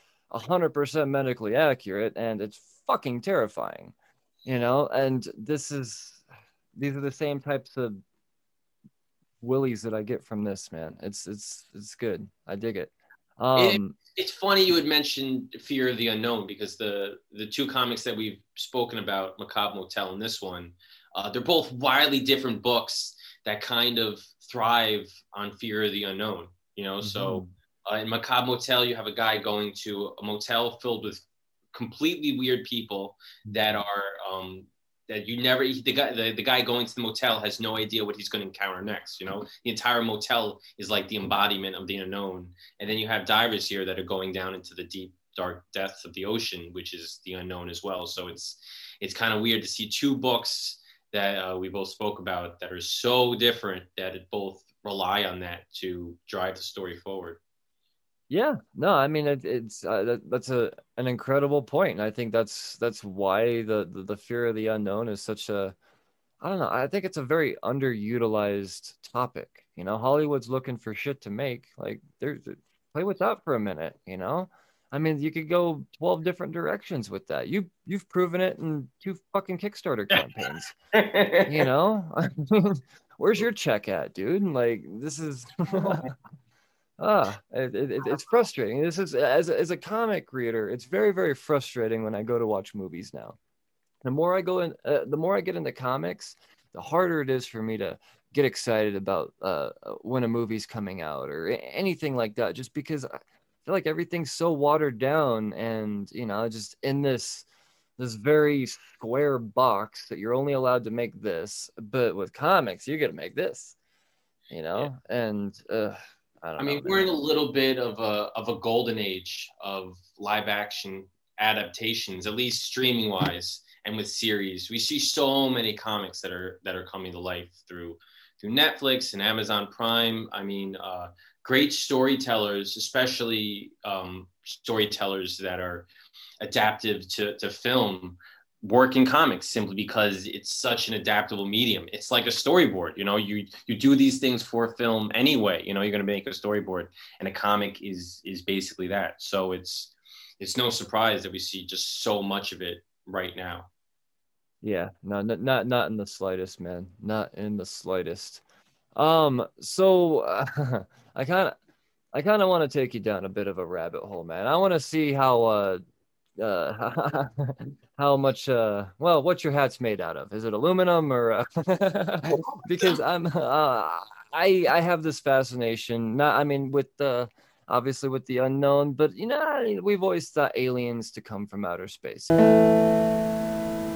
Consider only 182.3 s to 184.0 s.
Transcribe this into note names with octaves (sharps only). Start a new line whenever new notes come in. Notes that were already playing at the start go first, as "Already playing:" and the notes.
Already playing: E3
A3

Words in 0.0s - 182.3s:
100% medically accurate and it's fucking terrifying you know? And this is these are the same types of willies that i get from this man. It's it's it's good. I dig it. Um it, it's funny you would mention fear of the unknown because the the two comics that we've spoken about macabre motel and this one uh, they're both wildly different books that kind of thrive on fear of the unknown you know? Mm-hmm. so uh, in Macabre Motel, you have a guy going to a motel filled with completely weird people that are um, that you never the guy the, the guy going to the motel has no idea what he's going to encounter next you know? The entire motel is like the embodiment of the unknown. And then you have divers here that are going down into the deep dark depths of the ocean which is the unknown as well. So it's it's kind of weird to see two books that uh, we both spoke about that are so different that it both rely on that to drive the story forward. Yeah, no, I mean it, it's uh, that, that's a an incredible point, and I think that's that's why the, the the fear of the unknown is such a I don't know. I think it's a very underutilized topic. You know, Hollywood's looking for shit to make. Like, there's play with that for a minute. You know, I mean, you could go twelve different directions with that. You you've proven it in two fucking Kickstarter campaigns. you know, where's your check at, dude? Like, this is. ah, it, it, it's frustrating. This is as as a comic reader, it's very very frustrating when I go to watch movies now the more I go in, uh, the more I get into comics, the harder it is for me to get excited about uh, when a movie's coming out or anything like that. Just because I feel like everything's so watered down, and you know, just in this this very square box that you're only allowed to make this. But with comics, you get to make this. You know, yeah. and uh, I, I mean, we're in a little bit of a of a golden age of live action adaptations, at least streaming wise and with series. We see so many comics that are that are coming to life through through Netflix and Amazon Prime. I mean, uh, great storytellers, especially um, storytellers that are adaptive to, to film work in comics simply because it's such an adaptable medium it's like a storyboard you know you you do these things for film anyway you know you're going to make a storyboard and a comic is is basically that so it's it's no surprise that we see just so much of it right now. Yeah, no, not not in the slightest, man. Not in the slightest. Um, so uh, I kind of, I kind of want to take you down a bit of a rabbit hole, man. I want to see how, uh, uh, how much, uh, well, what your hat's made out of. Is it aluminum or? Uh, because I'm, uh, I, I have this fascination. Not, I mean, with the obviously with the unknown. But you know, we've always thought aliens to come from outer space.